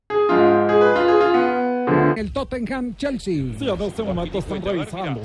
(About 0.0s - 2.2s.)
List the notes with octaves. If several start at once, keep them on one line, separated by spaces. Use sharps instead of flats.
G#4
G#2 F3 F4
G#4
B4
F4
G#4
F4
B3
D2 D3 F3